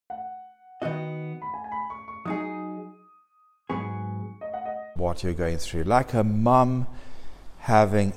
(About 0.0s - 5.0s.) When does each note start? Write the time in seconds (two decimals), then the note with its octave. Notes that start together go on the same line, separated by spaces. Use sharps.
0.10 F#5
0.82 D#3 B3 F#4 D#5
1.42 B5
1.54 G#5
1.64 G#5
1.72 B5
1.90 C#6
2.08 C#6
2.25 F#3 D#4 G#4 D#6
3.70 G#2 F#3 B3 G#4 C#6
4.41 D#5
4.54 F#5
4.65 D#5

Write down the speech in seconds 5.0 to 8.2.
what you're going through, like a mum having